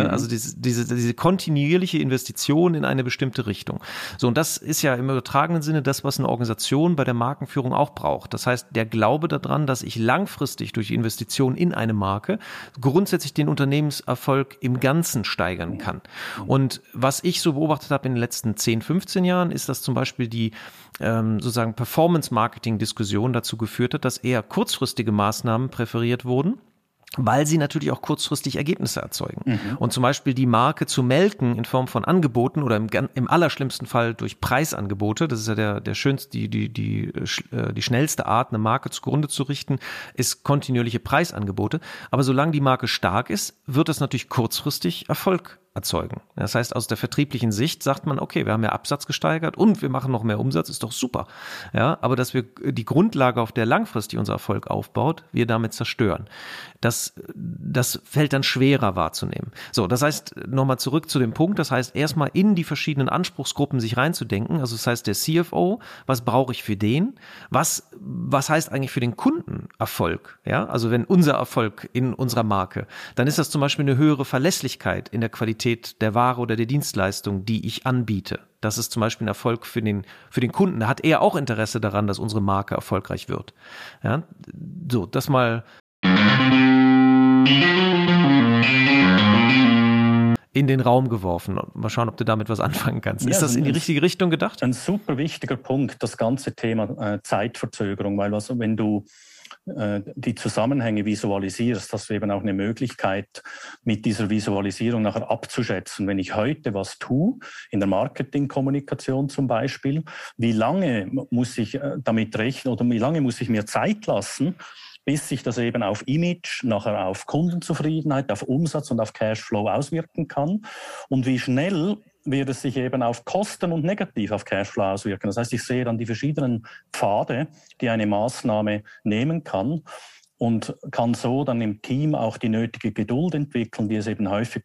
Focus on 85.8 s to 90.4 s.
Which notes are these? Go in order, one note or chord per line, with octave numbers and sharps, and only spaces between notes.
F#2
G#2
C3
C3
C3
C#3
F3
F#3
F3
F3
C#3
A#2
C3
C#3
F#2
G#2
A#2
C3
A#2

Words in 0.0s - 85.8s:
Mhm. Also diese, diese, diese kontinuierliche Investition in eine bestimmte Richtung. So, und das ist ja im übertragenen Sinne das, was eine Organisation bei der Markenführung auch braucht. Das heißt, der Glaube daran, dass ich langfristig durch Investition in eine Marke grundsätzlich den Unternehmenserfolg im Ganzen steigern kann. Und was ich so beobachtet habe in den letzten 10, 15 Jahren, ist, dass zum Beispiel die ähm, sozusagen Performance-Marketing-Diskussion dazu geführt hat, dass eher kurzfristige Maßnahmen präferiert wurden weil sie natürlich auch kurzfristig Ergebnisse erzeugen. Mhm. Und zum Beispiel die Marke zu melken in Form von Angeboten oder im, im allerschlimmsten Fall durch Preisangebote, das ist ja der, der schönste, die, die, die, äh, die schnellste Art, eine Marke zugrunde zu richten, ist kontinuierliche Preisangebote. Aber solange die Marke stark ist, wird es natürlich kurzfristig Erfolg erzeugen. Das heißt, aus der vertrieblichen Sicht sagt man, okay, wir haben ja Absatz gesteigert und wir machen noch mehr Umsatz, ist doch super. Ja, aber dass wir die Grundlage, auf der langfristig unser Erfolg aufbaut, wir damit zerstören. Das, das fällt dann schwerer wahrzunehmen. So, das heißt, nochmal zurück zu dem Punkt, das heißt, erstmal in die verschiedenen Anspruchsgruppen sich reinzudenken. Also das heißt, der CFO, was brauche ich für den? Was, was heißt eigentlich für den Kunden Erfolg? Ja, also wenn unser Erfolg in unserer Marke, dann ist das zum Beispiel eine höhere Verlässlichkeit in der Qualität Qualität der Ware oder der Dienstleistung, die ich anbiete. Das ist zum Beispiel ein Erfolg für den, für den Kunden. Da hat er auch Interesse daran, dass unsere Marke erfolgreich wird. Ja, so, das mal